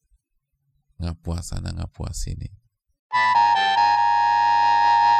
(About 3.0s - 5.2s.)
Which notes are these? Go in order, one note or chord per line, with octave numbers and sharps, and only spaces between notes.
A5 B5
G#5 A#5
G5 A5
G#5 A#5
G#5 A#5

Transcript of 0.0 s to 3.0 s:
Nggak puas sana, nggak puas sini.